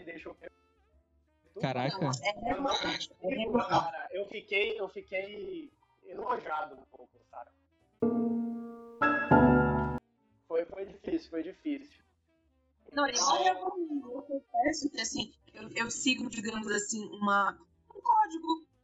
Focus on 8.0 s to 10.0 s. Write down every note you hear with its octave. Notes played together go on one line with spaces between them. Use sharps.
A#3
D4 E6 G#6 E7
D2 B2 B3 G#5 A5 F6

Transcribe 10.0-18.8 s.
Foi, foi difícil, foi difícil. Não, ele não eu confesso que assim, eu, eu sigo, digamos assim, uma, um código